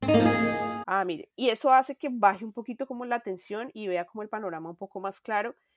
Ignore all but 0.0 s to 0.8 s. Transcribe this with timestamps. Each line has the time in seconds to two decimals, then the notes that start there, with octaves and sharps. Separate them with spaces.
0.02 C4
0.08 D#4
0.14 A#3
0.20 F3
0.25 G#4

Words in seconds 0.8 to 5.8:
Ah, mire, y eso hace que baje un poquito como la tensión y vea como el panorama un poco más claro